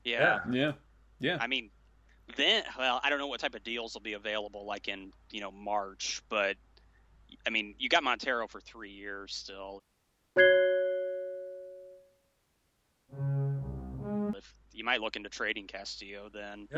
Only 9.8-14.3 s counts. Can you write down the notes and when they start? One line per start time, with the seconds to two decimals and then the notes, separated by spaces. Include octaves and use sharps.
10.36 F#4 C#5 F#6 G#6 C7 G7
13.11 C#3
13.62 C2
14.01 G#3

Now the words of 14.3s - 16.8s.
If you might look into trading Castillo, then Yeah.